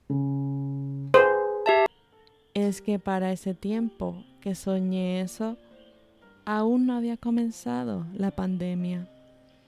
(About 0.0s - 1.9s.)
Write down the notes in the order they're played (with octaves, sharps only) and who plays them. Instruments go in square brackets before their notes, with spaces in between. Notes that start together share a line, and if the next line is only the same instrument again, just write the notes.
[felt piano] C#3
[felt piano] G#4 B4 G#5 [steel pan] C5
[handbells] G4 E5 A5